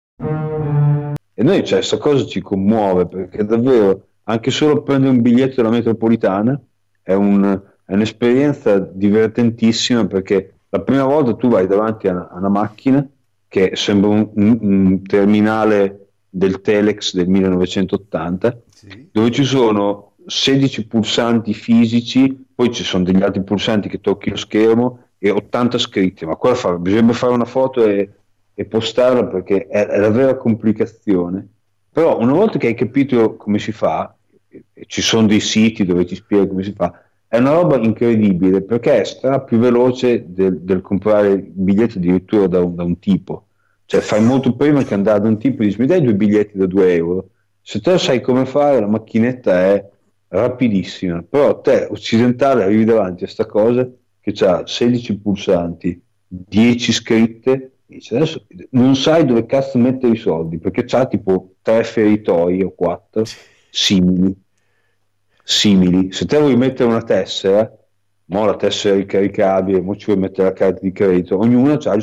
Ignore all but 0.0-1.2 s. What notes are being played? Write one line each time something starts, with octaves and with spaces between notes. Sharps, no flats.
D#3
D3